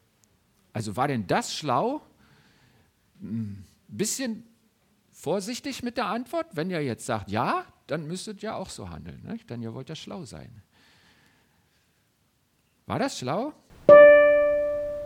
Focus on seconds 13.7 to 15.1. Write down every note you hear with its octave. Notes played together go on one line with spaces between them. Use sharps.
D5